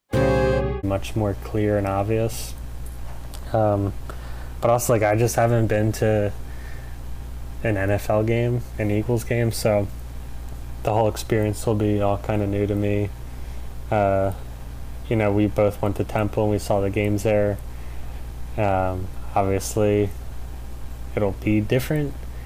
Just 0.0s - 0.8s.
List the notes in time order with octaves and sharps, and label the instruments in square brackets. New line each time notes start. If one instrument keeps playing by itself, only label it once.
[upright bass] B1 [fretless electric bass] A2 C#3 [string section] G4 G#4 C#5 [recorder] C5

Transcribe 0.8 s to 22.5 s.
much more clear and obvious. Um, but also, like, I just haven't been to an NFL game, an Eagles game, so the whole experience will be all kind of new to me. Uh, you know, we both went to Temple and we saw the games there. Um, obviously, it'll be different,